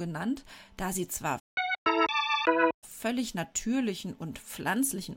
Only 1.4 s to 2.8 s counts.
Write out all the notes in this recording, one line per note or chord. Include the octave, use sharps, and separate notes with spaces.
F#5
E4 A4 A#5
A5 D6
E4 B4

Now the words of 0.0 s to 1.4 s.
genannt, da sie zwar